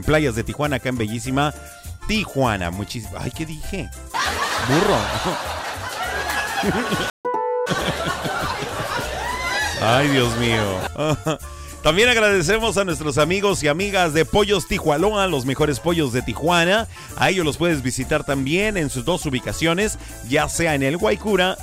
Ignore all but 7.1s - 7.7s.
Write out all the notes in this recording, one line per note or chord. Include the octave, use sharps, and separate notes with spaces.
B4
A4